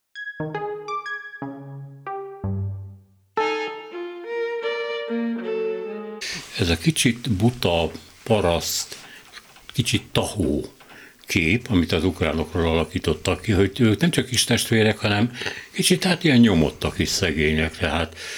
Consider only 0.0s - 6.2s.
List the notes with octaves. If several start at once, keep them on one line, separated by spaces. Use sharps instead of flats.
G#6
D#3
G#4
D6
G#6
C#3
G4
G2
D#4 A4 G#5
F4
A#4
A#4 D5
A#3
F#3 A4
G#3